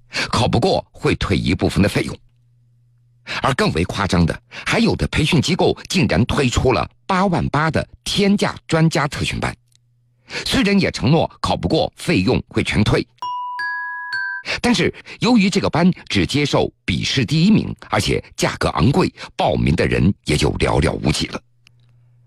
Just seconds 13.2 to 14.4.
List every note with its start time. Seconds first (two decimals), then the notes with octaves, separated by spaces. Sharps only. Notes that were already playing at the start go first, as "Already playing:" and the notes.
13.22 B5
13.59 G#6
14.13 G6